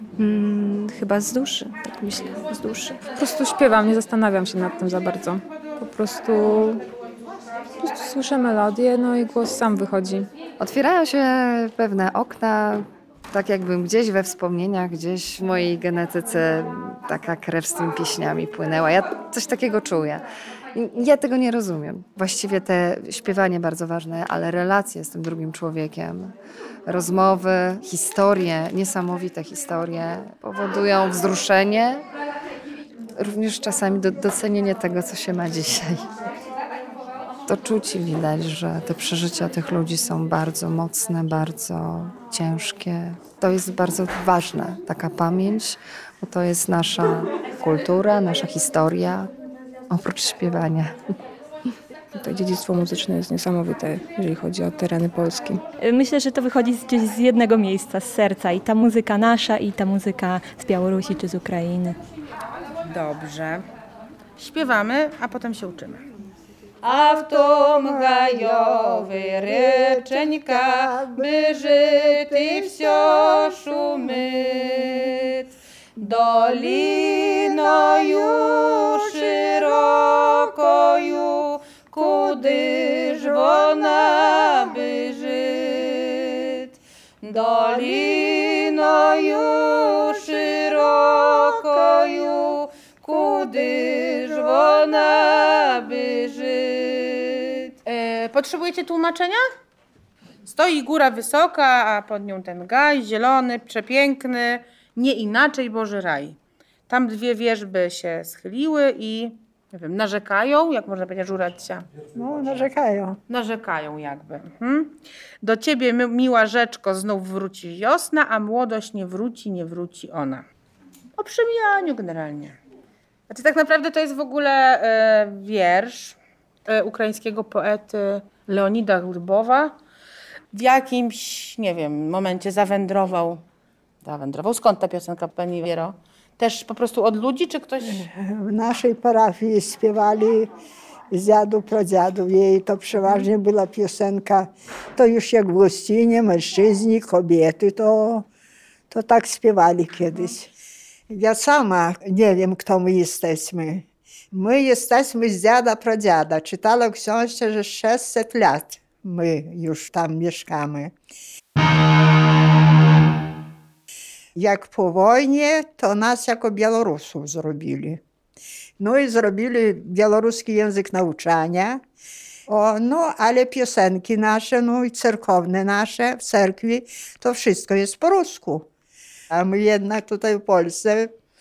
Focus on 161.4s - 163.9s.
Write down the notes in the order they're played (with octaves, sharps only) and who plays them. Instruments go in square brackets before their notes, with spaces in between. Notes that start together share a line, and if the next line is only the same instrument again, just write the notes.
[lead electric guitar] D#2 D#4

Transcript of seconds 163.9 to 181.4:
Jak po wojnie, to nas jako Białorusów zrobili. No i zrobili białoruski język nauczania. O, no, ale piosenki nasze, no i cerkowne nasze w cerkwi, to wszystko jest po rusku. A my jednak tutaj w Polsce